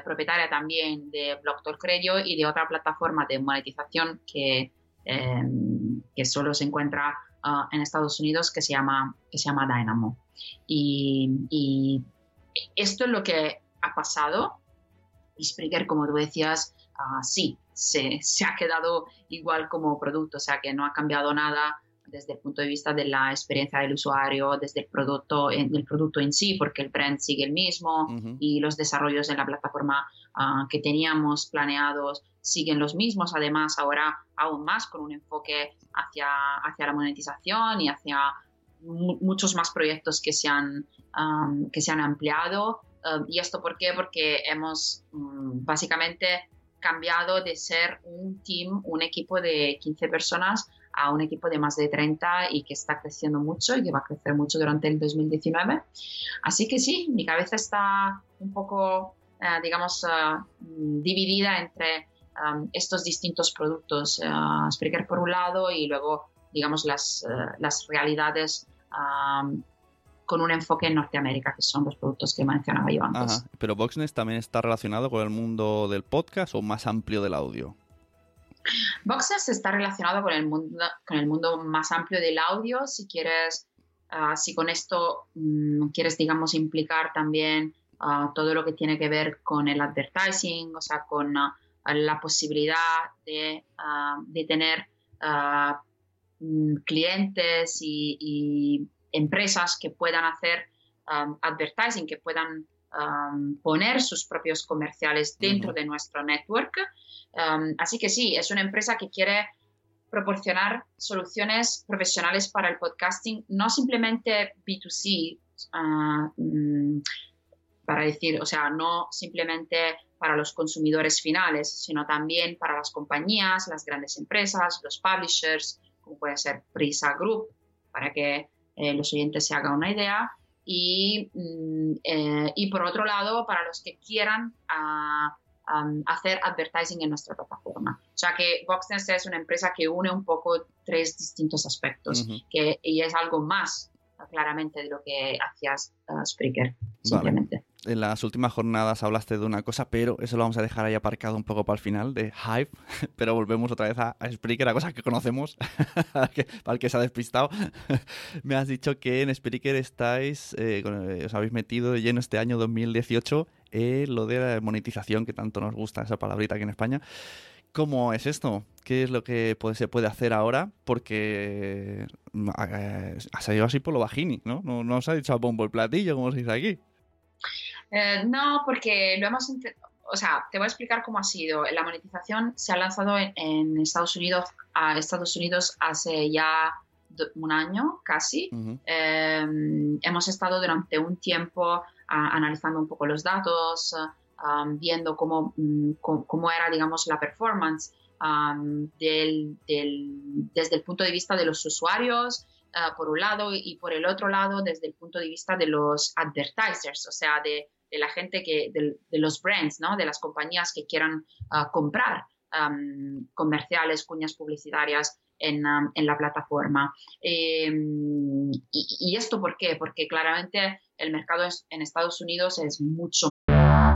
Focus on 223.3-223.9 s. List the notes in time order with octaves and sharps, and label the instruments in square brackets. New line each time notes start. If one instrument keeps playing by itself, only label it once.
[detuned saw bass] D2